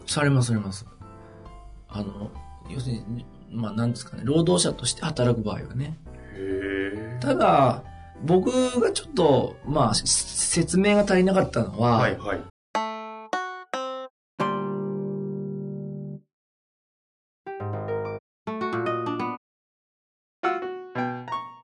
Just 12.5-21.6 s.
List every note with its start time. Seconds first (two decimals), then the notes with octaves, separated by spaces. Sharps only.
12.75 A3
13.33 F#4
13.74 C4
14.40 D2 A#2 G3 D5 C6
17.46 G4
17.60 G#2
17.73 G#1
17.88 A#4
18.05 D6
18.47 A3
18.61 F#4
18.73 A#2
18.86 D#5
19.06 D4
19.19 B3
20.43 F4 F#4 F#5 E6
20.62 F#4
20.95 B2 G5
21.28 A#5 C#6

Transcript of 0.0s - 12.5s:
されます、されます。あの、要するに、まあ、なんですかね、労働者として働く場合はね。へただ、僕がちょっと、まあ、し説明が足りなかったのは、はいはい。